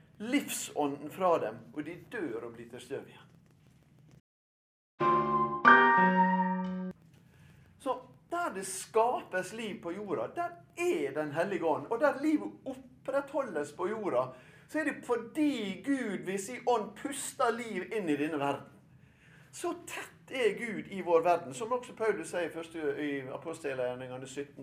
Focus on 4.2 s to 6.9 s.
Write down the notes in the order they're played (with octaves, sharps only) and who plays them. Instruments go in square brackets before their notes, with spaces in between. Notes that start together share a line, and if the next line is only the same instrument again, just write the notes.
[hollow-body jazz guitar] D2 F4 D5 [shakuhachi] C6
[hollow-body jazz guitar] B3 G4 [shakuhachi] A#5 [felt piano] D6 G6
[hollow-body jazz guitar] F#3